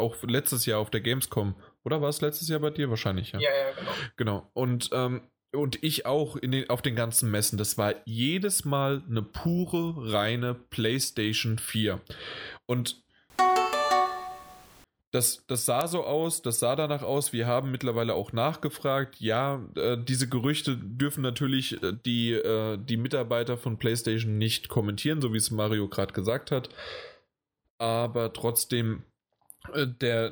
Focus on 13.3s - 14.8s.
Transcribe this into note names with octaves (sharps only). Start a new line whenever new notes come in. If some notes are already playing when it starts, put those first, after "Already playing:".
F#4
A4
D5
F#4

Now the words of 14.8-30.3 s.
das, das sah so aus, das sah danach aus. Wir haben mittlerweile auch nachgefragt. Ja, äh, diese Gerüchte dürfen natürlich äh, die, äh, die Mitarbeiter von PlayStation nicht kommentieren, so wie es Mario gerade gesagt hat. Aber trotzdem, äh, der